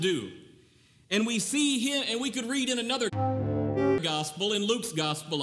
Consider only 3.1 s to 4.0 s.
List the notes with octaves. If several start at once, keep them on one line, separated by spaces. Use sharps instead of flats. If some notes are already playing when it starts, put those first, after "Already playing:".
G#2 C4
D2
C#4 G4